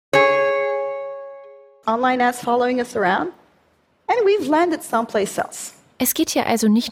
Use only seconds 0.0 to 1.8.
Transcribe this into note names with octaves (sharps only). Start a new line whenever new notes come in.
G#4 C#5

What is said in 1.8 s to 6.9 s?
online ads following us around, and we've landed someplace else. Es geht hier also nicht